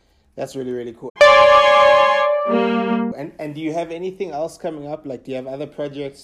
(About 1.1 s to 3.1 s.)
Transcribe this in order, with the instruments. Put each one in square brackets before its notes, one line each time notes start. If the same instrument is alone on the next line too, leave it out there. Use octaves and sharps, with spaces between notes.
[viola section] C#5 G#5 C6 [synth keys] D5
[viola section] G3 A#3